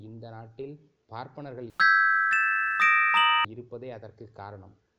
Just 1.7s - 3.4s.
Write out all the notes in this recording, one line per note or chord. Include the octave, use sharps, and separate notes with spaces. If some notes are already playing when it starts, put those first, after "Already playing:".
E6 G6 G#6 B6
A6 E7
D#6 A#6 D7 E7
A#5 D#6 E7 F#7